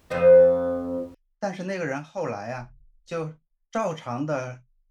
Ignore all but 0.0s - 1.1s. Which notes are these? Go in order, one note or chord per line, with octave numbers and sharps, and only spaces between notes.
F2 C5 D#5